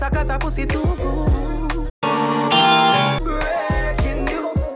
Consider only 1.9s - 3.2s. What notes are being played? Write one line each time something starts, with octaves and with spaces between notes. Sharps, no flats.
D3 A3 A#3 C#4
E3 A#3 F4 G4
E2 C#3 G#3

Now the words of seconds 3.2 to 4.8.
Breaking news.